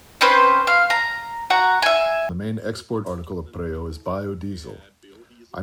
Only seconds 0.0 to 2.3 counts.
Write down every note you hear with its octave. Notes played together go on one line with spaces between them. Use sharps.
C4 C#4 B4 C5
F5
A#5
F#4 F#5 A#5
E5 G#5